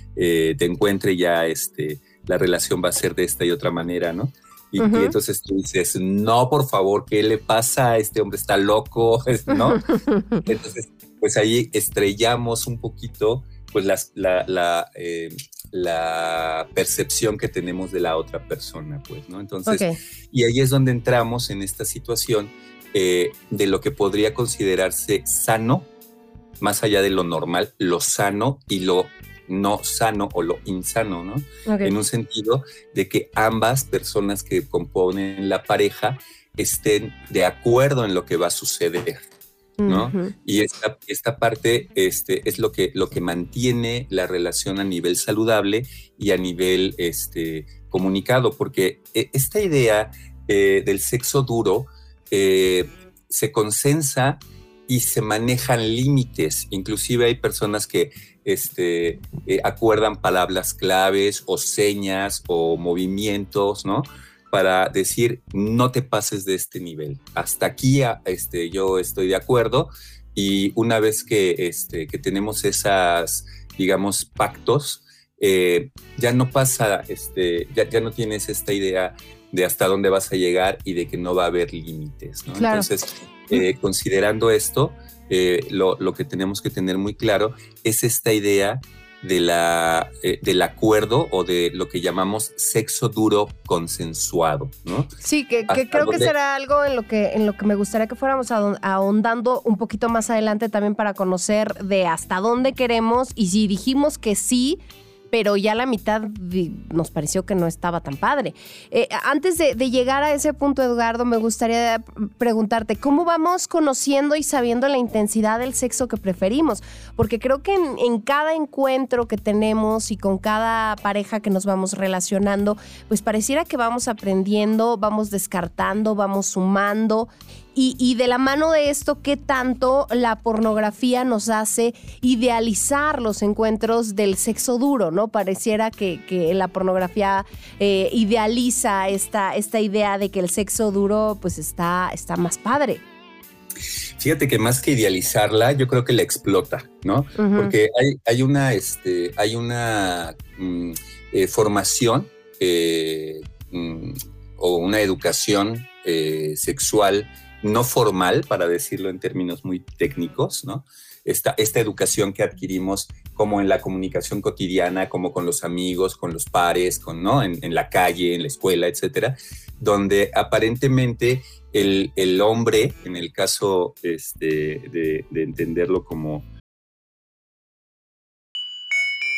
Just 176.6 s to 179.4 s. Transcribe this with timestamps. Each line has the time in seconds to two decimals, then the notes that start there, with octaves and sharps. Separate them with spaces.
178.55 F#7
178.91 C#7
179.22 D7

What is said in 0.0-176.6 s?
eh, te encuentre ya este, la relación va a ser de esta y otra manera, ¿no? Y, entonces tú dices, no, por favor, ¿qué le pasa? Este hombre está loco, ¿no? entonces, pues ahí estrellamos un poquito pues la, la, eh, la, percepción que tenemos de la otra persona, pues, ¿no? Entonces, y ahí es donde entramos en esta situación eh, de lo que podría considerarse sano, más allá de lo normal, lo sano y lo no sano o lo insano, ¿no? En un sentido de que ambas personas que componen la pareja estén de acuerdo en lo que va a suceder. ¿no? Y esta, esta parte este, es lo que, lo que mantiene la relación a nivel saludable y a nivel este, comunicado, porque eh, esta idea eh, del sexo duro eh, se consensa y se manejan límites. Inclusive hay personas que este, eh, acuerdan palabras claves o señas o movimientos, ¿no? Para decir, no te pases de este nivel. Hasta aquí este, yo estoy de acuerdo y una vez que, este, tenemos esas, digamos, pactos, eh, ya no pasa, ya no tienes esta idea de hasta dónde vas a llegar y de que no va a haber límites. ¿no? Entonces, eh, considerando esto, eh, lo, lo, que tenemos que tener muy claro es esta idea de la, eh, del acuerdo o de lo que llamamos sexo duro consensuado, ¿no? Sí, que, que creo que será algo en lo que, en lo que me gustaría que fuéramos ahondando un poquito más adelante también para conocer de hasta dónde queremos y si dijimos que sí, pero ya la mitad nos pareció que no estaba tan padre. Eh, antes de, llegar a ese punto, Eduardo, me gustaría preguntarte, ¿cómo vamos conociendo y sabiendo la intensidad del sexo que preferimos? Porque creo que en, en cada encuentro que tenemos y con cada pareja que nos vamos relacionando, pues pareciera que vamos aprendiendo, vamos descartando, vamos sumando y, de la mano de esto, ¿qué tanto la pornografía nos hace idealizar los encuentros del sexo duro? ¿no? Pareciera que, la pornografía eh, idealiza esta, esta idea de que el sexo duro pues está, está más padre. Fíjate que más que idealizarla, yo creo que la explota, ¿no? Porque hay, hay, una, este, hay una mm, eh, formación eh, mm, o una educación sexual no formal, para decirlo en términos muy técnicos, ¿no? Esta, esta educación que adquirimos como en la comunicación cotidiana, como con los amigos, con los pares, con, ¿no? en, la calle, en la escuela, etcétera, donde aparentemente el, el hombre, en el caso este, de, de entenderlo como